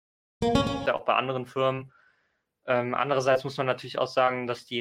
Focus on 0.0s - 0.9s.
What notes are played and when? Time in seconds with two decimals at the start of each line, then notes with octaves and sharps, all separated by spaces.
0.42 A#3
0.55 C#4
0.67 C#4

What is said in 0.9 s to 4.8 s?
ja auch bei anderen Firmen. Ähm, andererseits muss man natürlich auch sagen, dass die